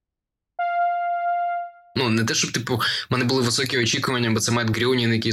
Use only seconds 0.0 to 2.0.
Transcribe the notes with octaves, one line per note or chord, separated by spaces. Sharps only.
F5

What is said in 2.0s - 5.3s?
Ну не те, щоб типу в мене були високі очікування, бо це Мет Грюнін, який